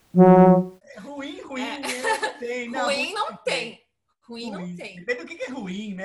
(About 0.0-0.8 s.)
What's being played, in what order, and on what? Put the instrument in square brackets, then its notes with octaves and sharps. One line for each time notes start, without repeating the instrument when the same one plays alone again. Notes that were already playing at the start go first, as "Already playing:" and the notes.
[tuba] F3 [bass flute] F#3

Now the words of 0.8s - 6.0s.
É ruim, ruim, é. Né? tem. Não, ruim não tem. Ruim, ruim, não tem. Depende do que é ruim, né?